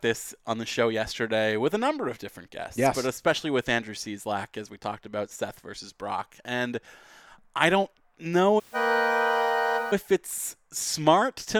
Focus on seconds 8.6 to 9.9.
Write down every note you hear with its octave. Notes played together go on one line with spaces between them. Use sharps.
A#3 B4 D#5 G5 F#6